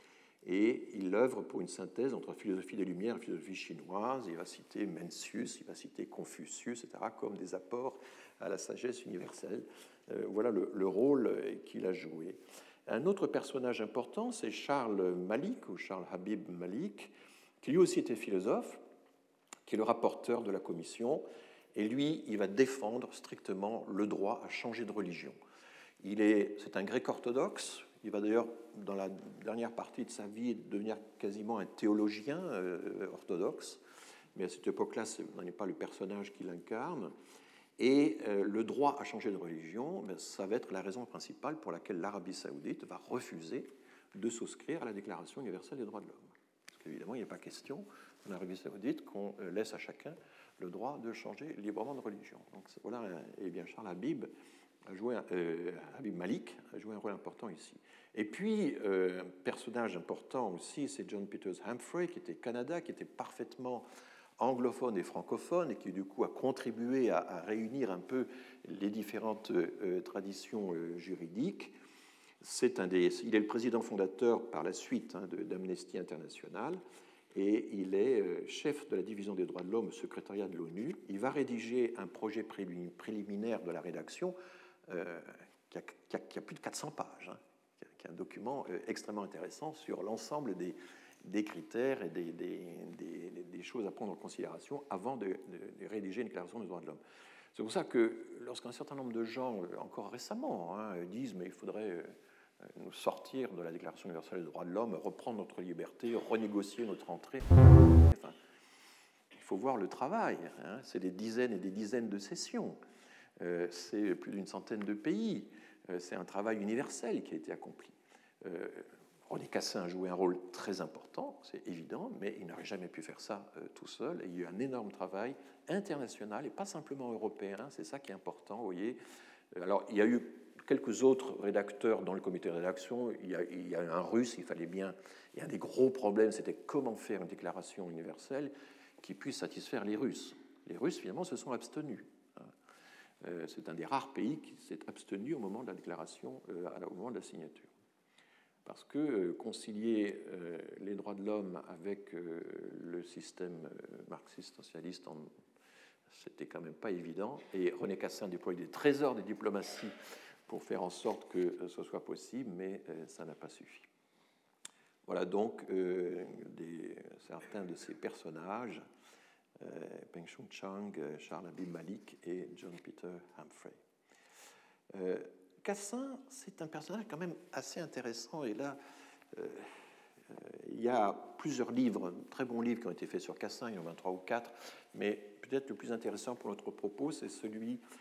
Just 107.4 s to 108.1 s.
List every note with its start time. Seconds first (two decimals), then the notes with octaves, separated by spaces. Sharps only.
107.51 F2
107.57 C3
107.64 E2